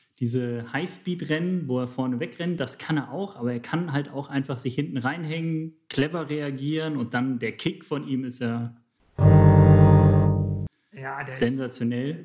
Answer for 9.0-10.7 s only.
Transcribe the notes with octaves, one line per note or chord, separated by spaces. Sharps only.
G1 D#3